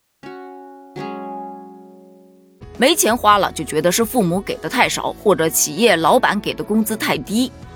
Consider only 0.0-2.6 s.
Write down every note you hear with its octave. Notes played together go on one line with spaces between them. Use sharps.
C#4 F#4
F#3 G#3 C#4 G#4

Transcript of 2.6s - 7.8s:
没钱花了就觉得是父母给的太少，或者企业老板给的工资太低。